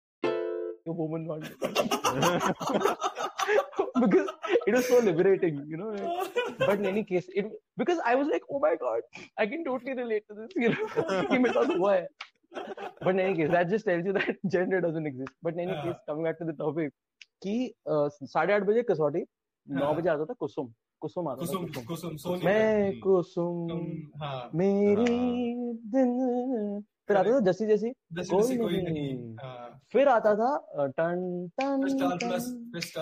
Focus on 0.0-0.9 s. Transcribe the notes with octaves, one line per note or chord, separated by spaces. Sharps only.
F4 A4 B4 C5 E5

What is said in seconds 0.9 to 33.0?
a woman one because it was so liberating you know but in any case it because i was like oh my god i can totally relate to this you know कि मेरे साथ हुआ है but in any case that just tells you that gender doesn't exist but in any हाँ. case coming back to the topic कि साढ़े आठ बजे कसौटी नौ हाँ. बजे आता था कुसुम। कुसुम आता था कुसुम कुसुम। कुसुम मैं. कुसुम हाँ। मेरी दिन। फिर आता था जैसी जैसी कोई नहीं। नहीं। हाँ। फिर आता था टन टन